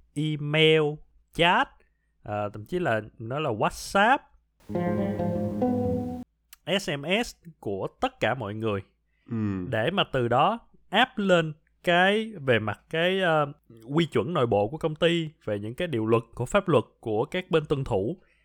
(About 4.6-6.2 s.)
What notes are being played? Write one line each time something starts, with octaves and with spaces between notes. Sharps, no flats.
G#2
F3
G#2
G#2 G3
G#2 F3
G#2
G#2
B3
G#2
F2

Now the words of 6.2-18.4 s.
SMS của tất cả mọi người. Ừm, để mà từ đó áp lên cái về mặt cái ờ, quy chuẩn nội bộ của công ty về những cái điều luật của pháp luật của các bên tuân thủ